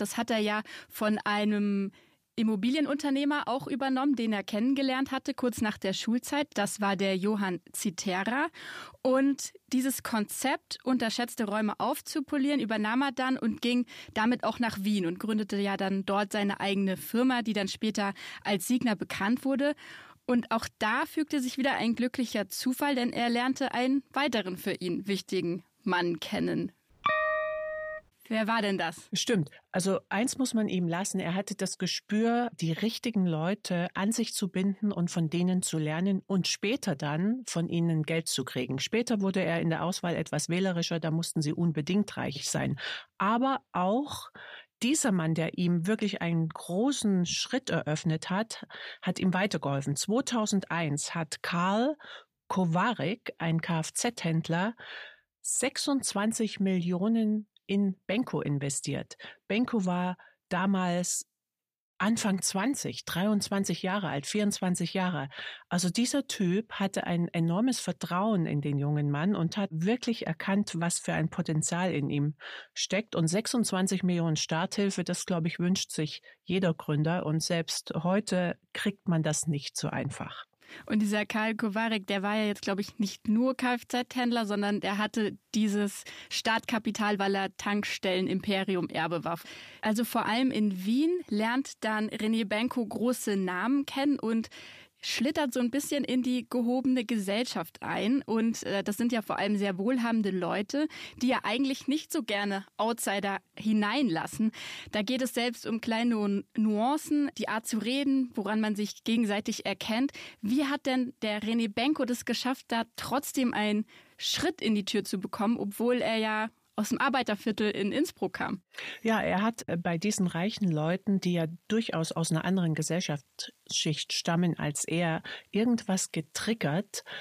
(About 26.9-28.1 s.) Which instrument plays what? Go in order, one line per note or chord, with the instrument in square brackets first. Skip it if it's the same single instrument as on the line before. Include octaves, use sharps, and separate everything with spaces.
[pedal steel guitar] D#5 D6